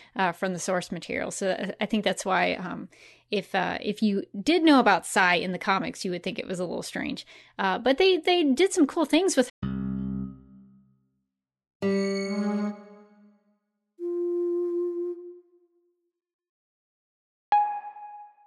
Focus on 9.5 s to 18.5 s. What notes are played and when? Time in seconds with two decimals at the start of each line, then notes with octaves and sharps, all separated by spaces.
9.62 C2
11.82 G3 C#7
12.23 G#3
14.00 F4
17.52 G#5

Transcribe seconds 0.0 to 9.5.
uh, from the source material. So I think that's why um, if uh, if you did know about Psi in the comics, you would think it was a little strange. Uh, but they they did some cool things with